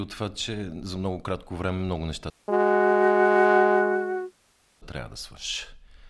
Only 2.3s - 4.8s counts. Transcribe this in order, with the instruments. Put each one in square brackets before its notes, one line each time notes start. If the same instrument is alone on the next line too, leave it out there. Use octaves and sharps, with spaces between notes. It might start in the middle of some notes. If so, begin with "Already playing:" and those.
[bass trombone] G#3 [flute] F#4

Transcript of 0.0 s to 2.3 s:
от това, че за много кратко време много неща